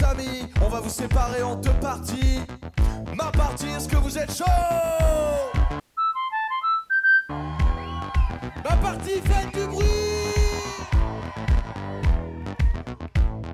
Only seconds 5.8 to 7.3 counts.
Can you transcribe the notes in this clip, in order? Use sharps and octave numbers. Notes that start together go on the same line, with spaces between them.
E6
C6
A5
C6
E6
G6
G6